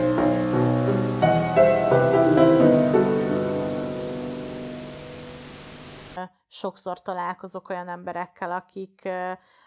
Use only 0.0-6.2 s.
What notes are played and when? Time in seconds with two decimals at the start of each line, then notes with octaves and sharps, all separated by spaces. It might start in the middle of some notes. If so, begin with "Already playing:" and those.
Already playing: B1 C5
0.18 B1
0.53 B2
0.88 G3
1.22 E2 D#5 F#5
1.56 G3 C5 E5
1.91 C3 G4 B4
2.13 E4 G4
2.26 D#3
2.37 C4 E4
2.60 G1 B3 D#4
2.94 G3 F#4 A4
3.29 G2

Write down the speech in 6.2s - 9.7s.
sokszor találkozok olyan emberekkel, akik,